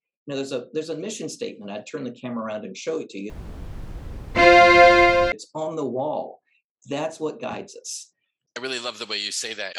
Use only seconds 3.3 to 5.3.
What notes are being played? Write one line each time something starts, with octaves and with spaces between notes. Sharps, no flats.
F4 C5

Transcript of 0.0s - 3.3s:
Now, there's a there's a mission statement. I'd turn the camera around and show it to you.